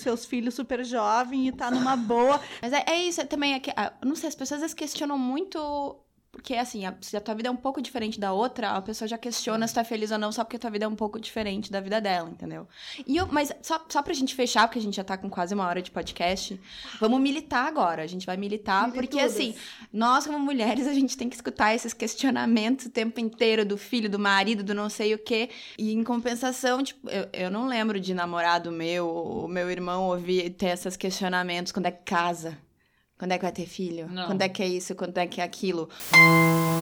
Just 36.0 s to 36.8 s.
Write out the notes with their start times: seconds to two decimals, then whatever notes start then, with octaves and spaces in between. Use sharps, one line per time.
36.14 E3 C6